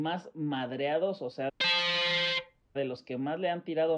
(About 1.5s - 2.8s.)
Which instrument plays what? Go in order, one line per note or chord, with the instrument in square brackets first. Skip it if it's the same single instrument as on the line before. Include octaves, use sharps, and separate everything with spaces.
[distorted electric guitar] C5 A5